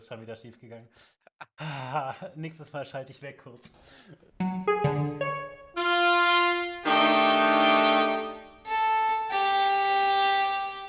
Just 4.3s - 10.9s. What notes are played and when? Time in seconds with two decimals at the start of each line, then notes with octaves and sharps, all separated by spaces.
4.40 F#3
4.67 G#4
4.84 D3
5.21 C#5
5.77 F4
6.85 D#3 A3 D4 D#4 G4 G5
8.66 A4
9.31 G4